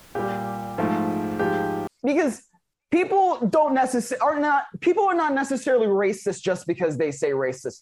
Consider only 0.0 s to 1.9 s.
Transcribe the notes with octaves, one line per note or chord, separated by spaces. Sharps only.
A#2 G3 G4
G#2 F3 A3
G#2 F3 G#3 G4